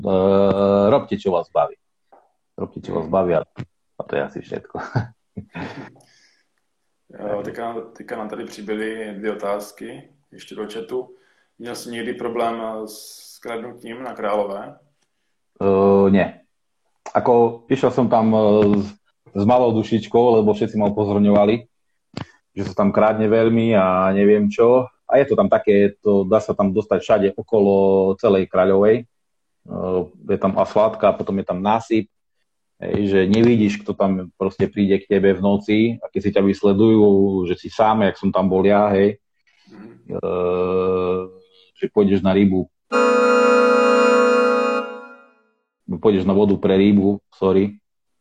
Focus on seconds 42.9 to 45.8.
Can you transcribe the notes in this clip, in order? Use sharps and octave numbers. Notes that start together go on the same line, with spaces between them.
A3 B3 C#4 D#6 F6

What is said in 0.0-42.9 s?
Uh, robte, čo vás baví. Robte, čo vás baví a to je asi všetko. teďka, teďka nám tady přibyly dvě otázky, ještě do chatu. Měl jsi někdy problém s kradnutím na Králové? Uh, nie. Ako išiel som tam uh, s, s malou dušičkou, lebo všetci ma upozorňovali, že sa tam krádne veľmi a neviem čo. A je to tam také, to dá sa tam dostať všade okolo celej Kráľovej. Uh, je tam asfáltka, potom je tam násyp, že nevidíš, kto tam proste príde k tebe v noci a keď si ťa vysledujú, že si sám, jak som tam bol ja, hej, e, že pôjdeš na rybu,